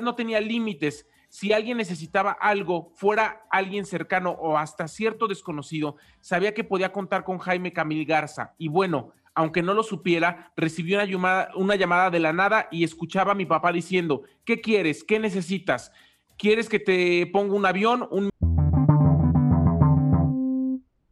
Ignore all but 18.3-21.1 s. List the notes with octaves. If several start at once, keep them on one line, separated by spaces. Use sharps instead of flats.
E2
D3
D3 C4
D3 D4
E2 C4
D3 B3
D3 B3
E2
E2
D3 C4
D3
E2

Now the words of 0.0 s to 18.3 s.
no tenía límites. Si alguien necesitaba algo, fuera alguien cercano o hasta cierto desconocido, sabía que podía contar con Jaime Camil Garza. Y bueno, aunque no lo supiera, recibió una llamada, una llamada de la nada y escuchaba a mi papá diciendo, ¿qué quieres? ¿Qué necesitas? ¿Quieres que te ponga un avión, un